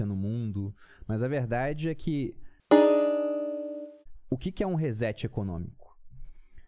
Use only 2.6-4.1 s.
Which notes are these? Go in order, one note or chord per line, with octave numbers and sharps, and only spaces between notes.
D4 D#4 G#4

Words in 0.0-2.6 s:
no mundo, mas a verdade é que